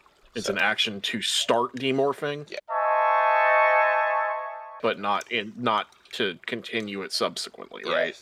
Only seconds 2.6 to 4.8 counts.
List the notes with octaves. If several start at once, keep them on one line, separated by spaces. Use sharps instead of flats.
C5 D#5 E5 G#5 A5 C#6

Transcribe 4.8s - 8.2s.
but not in not to continue it subsequently, Yeah, right?